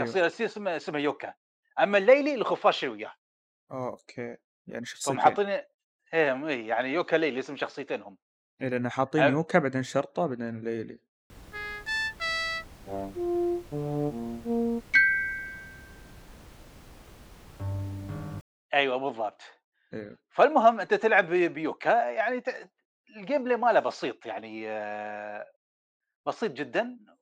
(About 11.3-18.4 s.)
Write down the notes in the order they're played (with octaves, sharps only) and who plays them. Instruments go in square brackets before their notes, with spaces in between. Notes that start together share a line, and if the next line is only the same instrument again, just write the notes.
[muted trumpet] G#4
A5
E5
[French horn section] G2
F4
D3
A#2
A#3
[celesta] G6 B6 C#7
[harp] G2
G#1